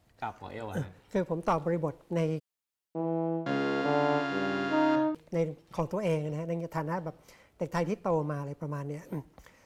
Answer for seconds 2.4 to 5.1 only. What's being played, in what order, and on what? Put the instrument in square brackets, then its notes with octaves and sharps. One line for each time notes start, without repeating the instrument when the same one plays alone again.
[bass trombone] E3
[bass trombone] C#2 [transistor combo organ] C#3 F4
[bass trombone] D3
G2
D#4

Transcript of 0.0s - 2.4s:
ครับหมอเอลอะฮะคือผมตอบบริบทใน